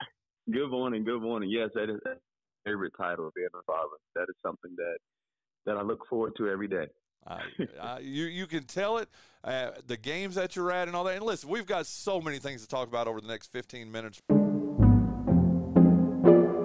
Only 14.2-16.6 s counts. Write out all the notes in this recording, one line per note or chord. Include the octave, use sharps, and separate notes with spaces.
D3 G#3 D4
G#1 G#2 F3 B3
F2 C3 F3 A3 C4
F3 G#3 C4 G#4
F3 B3 F4 G#4 D5